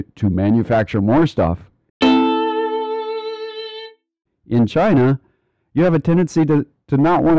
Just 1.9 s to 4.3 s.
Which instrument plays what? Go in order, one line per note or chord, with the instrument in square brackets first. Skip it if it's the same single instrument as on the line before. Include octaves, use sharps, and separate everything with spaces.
[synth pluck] C4 E4 [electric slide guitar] A4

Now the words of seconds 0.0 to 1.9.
to manufacture more stuff,